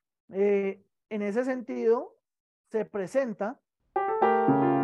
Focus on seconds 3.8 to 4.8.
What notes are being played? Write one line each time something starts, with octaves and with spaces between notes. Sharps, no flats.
G4
A4
A3 G4 A#4
C#3
F4